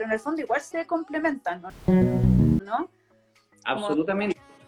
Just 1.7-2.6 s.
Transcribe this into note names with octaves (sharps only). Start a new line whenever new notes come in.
F#3
B2
B1
D#2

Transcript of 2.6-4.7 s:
¿no? Absolutamente.